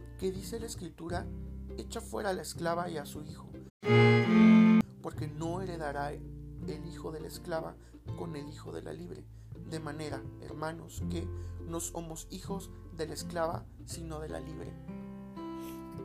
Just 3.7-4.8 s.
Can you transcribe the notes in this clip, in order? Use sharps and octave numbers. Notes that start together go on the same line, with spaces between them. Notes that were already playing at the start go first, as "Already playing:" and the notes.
A#2 G#4
F3 A3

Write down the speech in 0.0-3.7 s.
que dice la escritura, echa fuera a la esclava y a su hijo,